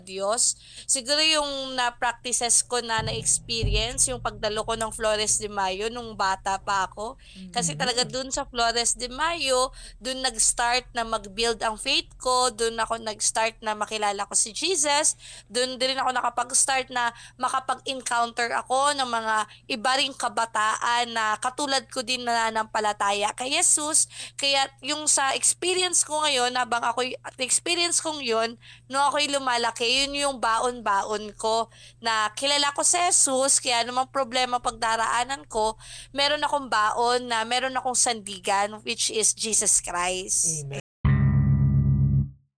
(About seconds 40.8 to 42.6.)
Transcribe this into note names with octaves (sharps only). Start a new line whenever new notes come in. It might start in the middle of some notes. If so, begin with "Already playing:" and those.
C#2 G2 C3